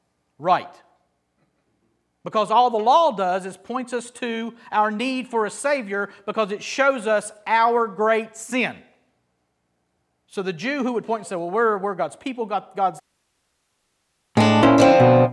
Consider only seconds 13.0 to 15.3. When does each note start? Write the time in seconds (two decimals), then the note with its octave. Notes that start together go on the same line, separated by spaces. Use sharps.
14.37 A2 G#3 D4
14.63 A#2 C#4 E4 C5
14.78 D3 F3 C4
15.00 B2